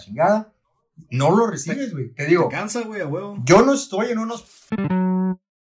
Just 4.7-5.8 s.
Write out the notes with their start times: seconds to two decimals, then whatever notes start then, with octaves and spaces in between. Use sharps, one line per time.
4.72 A3
4.78 G3
4.84 D3
4.90 F#3